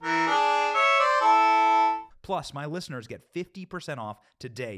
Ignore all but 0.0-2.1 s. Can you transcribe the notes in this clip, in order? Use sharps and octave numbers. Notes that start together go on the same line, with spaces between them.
E3 A#4
D4 G#4
C#5 E5
C5 D5
E4 A4